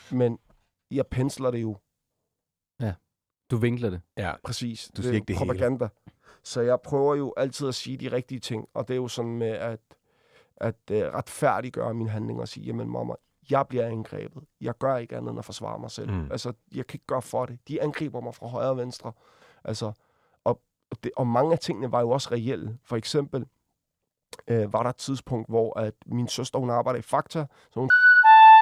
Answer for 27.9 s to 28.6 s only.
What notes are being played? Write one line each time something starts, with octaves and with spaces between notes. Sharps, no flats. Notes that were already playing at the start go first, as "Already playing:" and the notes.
Already playing: F#6
A5